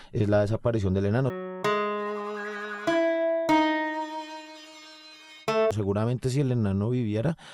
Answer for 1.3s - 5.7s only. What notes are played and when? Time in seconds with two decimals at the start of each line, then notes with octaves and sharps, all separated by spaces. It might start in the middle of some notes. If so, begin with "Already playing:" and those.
Already playing: F#3
1.64 G#3
2.87 E4
3.49 D#4
5.48 A3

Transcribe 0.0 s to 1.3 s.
es la desaparición del enano.